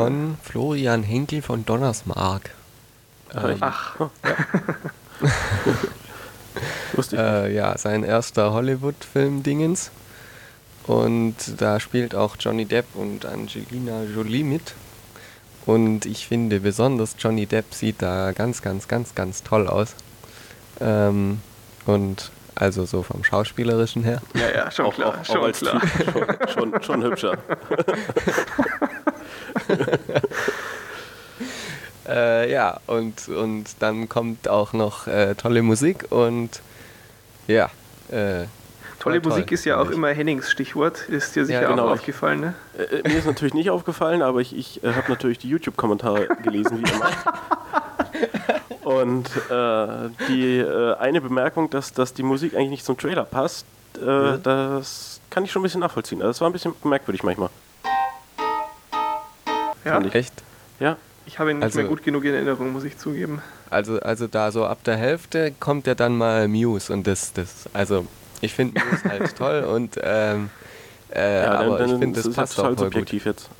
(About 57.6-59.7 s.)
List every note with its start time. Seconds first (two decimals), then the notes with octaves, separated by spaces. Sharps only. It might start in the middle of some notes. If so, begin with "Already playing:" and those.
57.84 C5 G5 A#5
58.38 D#4 A4 D#5
58.92 D#4 A4 D#5
59.47 D#4 A4 D#5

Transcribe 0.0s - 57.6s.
von Florian Henkel von Donnersmark. Äh, ich- Ach, Lustig. Äh, ja, sein erster Hollywood-Film-Dingens. Und da spielt auch Johnny Depp und Angelina Jolie mit. Und ich finde besonders Johnny Depp sieht da ganz, ganz, ganz, ganz toll aus. Ähm, und also so vom Schauspielerischen her. ja, ja, schon auch, klar, auch, schon auch als klar. Typ schon, schon, schon hübscher. Äh, ja, und, und dann kommt auch noch äh, tolle Musik und ja. Äh, Tolle toll, Musik ist ja auch immer Hennings Stichwort, ist dir sicher genau. auch aufgefallen, ne? Äh, mir ist natürlich nicht aufgefallen, aber ich, ich äh, habe natürlich die YouTube-Kommentare gelesen, wie immer. Und äh, die äh, eine Bemerkung, dass, dass die Musik eigentlich nicht zum Trailer passt, äh, das kann ich schon ein bisschen nachvollziehen. Also das war ein bisschen merkwürdig manchmal.